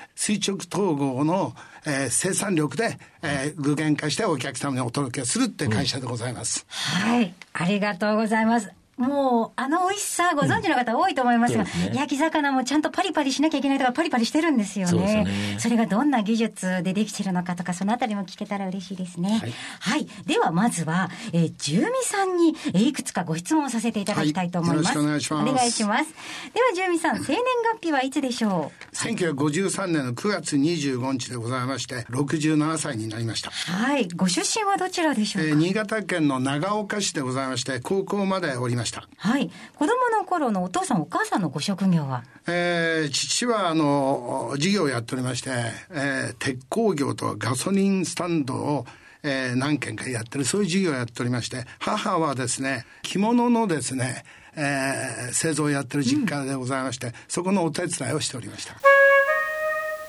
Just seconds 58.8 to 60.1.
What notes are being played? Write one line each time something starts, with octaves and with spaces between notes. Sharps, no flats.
C#5
D#5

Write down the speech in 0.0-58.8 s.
垂直統合の、えー、生産力で、えー、具現化してお客様にお届けするって会社でございます。はい。ありがとうございます。もう、あの美味しさご存知の方多いと思いますが、うんすね、焼き魚もちゃんとパリパリしなきゃいけないとかパリパリしてるんですよね。そねそれがどんな技術でできてるのかとか、そのあたりも聞けたら嬉しいですね。はい。はい、では、まずは、えー、住味さんに、えー、いくつかご質問をさせていただきたいと思います。はい、よろしくお願いします。お願いします。では、住味さん、生年月日はいつでしょう ?1953 年の9月25日でございまして、67歳になりました。はい。ご出身はどちらでしょうか、えー、新潟県の長岡市でございまして、高校までおりました。はい。子供の頃のお父さんお母さんのご職業は？えー、父は、あの、事業をやっておりまして、えー、鉄鋼業とガソリンスタンドを、えー、何件かやってる、そういう事業をやっておりまして、母はですね、着物のですね、えー、製造をやってる実家でございまして、うん、そこのお手伝いをしておりました。